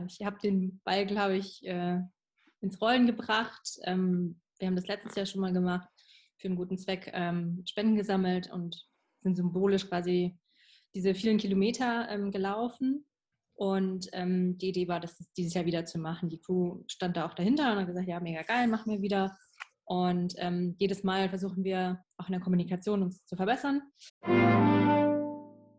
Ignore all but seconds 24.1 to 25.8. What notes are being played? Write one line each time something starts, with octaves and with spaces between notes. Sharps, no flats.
A2 E3 G3 B3 F4
D4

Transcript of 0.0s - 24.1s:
Ich habe den Ball, glaube ich, äh, ins Rollen gebracht. Ähm, wir haben das letztes Jahr schon mal gemacht für einen guten Zweck ähm, Spenden gesammelt und sind symbolisch quasi diese vielen Kilometer ähm, gelaufen. Und ähm, die Idee war, das dieses Jahr wieder zu machen. Die Crew stand da auch dahinter und hat gesagt, ja, mega geil, machen wir wieder. Und ähm, jedes Mal versuchen wir auch in der Kommunikation uns zu verbessern.